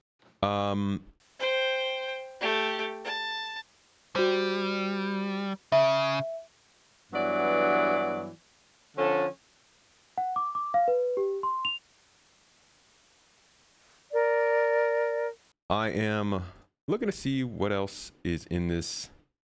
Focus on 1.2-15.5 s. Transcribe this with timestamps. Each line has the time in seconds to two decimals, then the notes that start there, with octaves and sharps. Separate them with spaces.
1.39 C5 G5
2.40 A3 G4
3.04 A5
4.16 G3 F#4 C5
5.72 C#3 E5
7.12 G2 E3 F#3 B3 D5
8.97 D3 F3 C#4 A4
10.18 F#5
10.36 D6
10.55 D6
10.74 F5
10.88 B4
11.17 G4
11.43 C6
11.65 F7
14.11 A#4 D5